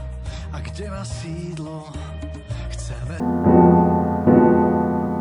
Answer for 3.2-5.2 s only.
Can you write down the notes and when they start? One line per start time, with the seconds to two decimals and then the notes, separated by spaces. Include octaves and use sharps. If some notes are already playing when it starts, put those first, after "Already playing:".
Already playing: F2 F3 G#3 B3
3.44 F2 F3 G#3 B3 F#4
4.26 F2 F3 G#3 B3 F#4